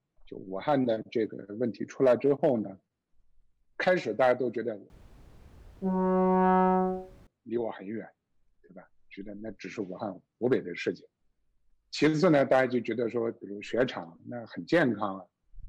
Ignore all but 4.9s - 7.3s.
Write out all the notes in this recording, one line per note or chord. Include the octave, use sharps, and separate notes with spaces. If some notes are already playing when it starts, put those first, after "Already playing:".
F#3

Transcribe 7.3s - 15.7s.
离我很远。对吧觉得那只是武汉湖北的事情。其次呢，大家就觉得说，比如雪场那很健康啊，